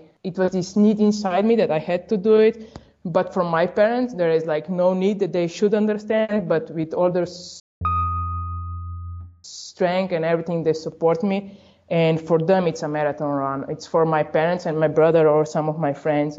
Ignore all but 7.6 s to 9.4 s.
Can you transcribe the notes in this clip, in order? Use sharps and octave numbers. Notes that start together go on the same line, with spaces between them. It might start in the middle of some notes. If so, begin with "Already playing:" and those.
F2 D#6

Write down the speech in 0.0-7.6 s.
it was this need inside me that I had to do it. But for my parents, there is like no need that they should understand. But with all their